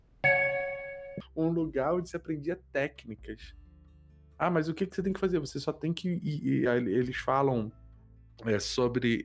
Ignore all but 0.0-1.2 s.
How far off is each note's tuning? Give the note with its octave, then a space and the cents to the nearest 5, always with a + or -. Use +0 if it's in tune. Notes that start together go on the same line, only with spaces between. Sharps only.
C#5 +0 F#5 -25 A5 -25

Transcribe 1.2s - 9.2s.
um lugar onde se aprendia técnicas ah, mas o que, que você tem que fazer? Você só tem que. E, eles falam é, sobre.